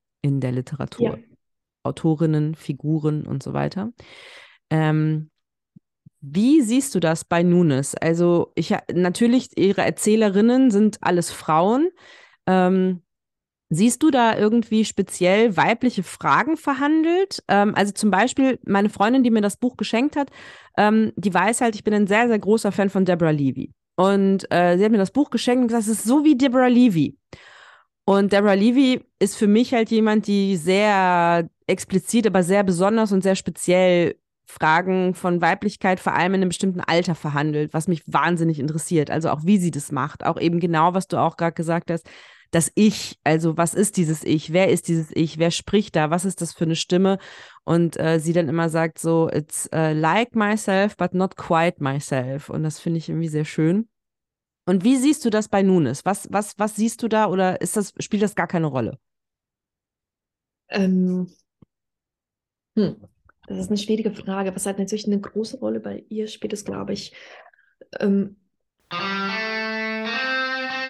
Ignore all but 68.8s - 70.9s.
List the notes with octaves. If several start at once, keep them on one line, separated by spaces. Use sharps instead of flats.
F3
G3
A3
A#3
C4
C4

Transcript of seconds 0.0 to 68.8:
in der Literatur. Ja. Autorinnen, Figuren und so weiter. Ähm, wie siehst du das bei Nunes? Also, ich natürlich, ihre Erzählerinnen sind alles Frauen. Ähm, siehst du da irgendwie speziell weibliche Fragen verhandelt? Ähm, also zum Beispiel meine Freundin, die mir das Buch geschenkt hat, ähm, die weiß halt, ich bin ein sehr, sehr großer Fan von Deborah Levy. Und äh, sie hat mir das Buch geschenkt und gesagt, es ist so wie Deborah Levy. Und Deborah Levy ist für mich halt jemand, die sehr explizit, aber sehr besonders und sehr speziell Fragen von Weiblichkeit vor allem in einem bestimmten Alter verhandelt, was mich wahnsinnig interessiert. Also auch wie sie das macht, auch eben genau, was du auch gerade gesagt hast, das Ich, also was ist dieses Ich, wer ist dieses Ich, wer spricht da, was ist das für eine Stimme? Und äh, sie dann immer sagt so, it's uh, like myself, but not quite myself. Und das finde ich irgendwie sehr schön. Und wie siehst du das bei Nunes? Was, was, was siehst du da oder ist das, spielt das gar keine Rolle? Ähm, hm. Das ist eine schwierige Frage. Was halt natürlich eine große Rolle bei ihr spielt, ist, glaube ich, ähm,